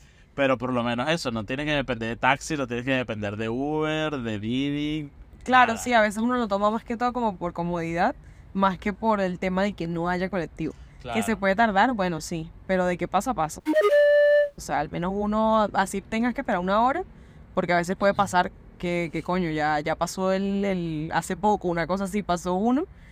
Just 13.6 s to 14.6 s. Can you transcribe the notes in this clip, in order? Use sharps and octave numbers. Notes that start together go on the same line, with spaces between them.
D#4
D#5
G#4
D5